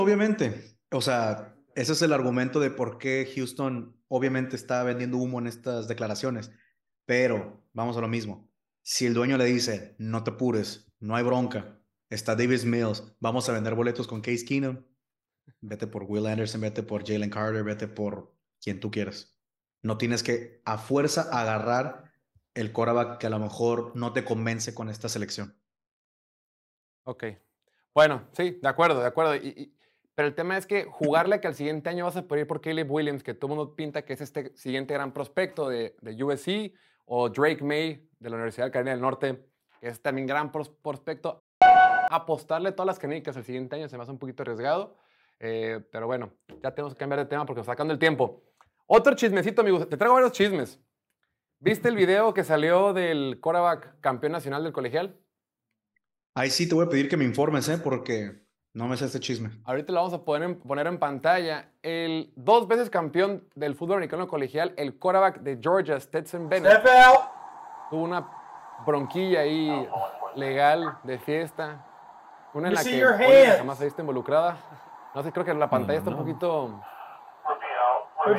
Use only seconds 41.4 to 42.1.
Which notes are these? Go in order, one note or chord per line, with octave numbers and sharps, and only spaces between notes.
F#5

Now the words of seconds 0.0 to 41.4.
obviamente. O sea, ese es el argumento de por qué Houston obviamente está vendiendo humo en estas declaraciones. Pero vamos a lo mismo. Si el dueño le dice, no te apures, no hay bronca, está Davis Mills, vamos a vender boletos con Case Keenum, vete por Will Anderson, vete por Jalen Carter, vete por quien tú quieras. No tienes que a fuerza agarrar el quarterback que a lo mejor no te convence con esta selección. Ok. Bueno, sí, de acuerdo, de acuerdo. Pero el tema es que jugarle que al siguiente año vas a poder ir por Caleb Williams, que todo el mundo pinta que es este siguiente gran prospecto de, de USC, o Drake May de la Universidad de Carolina del Norte, que es también gran pros- prospecto.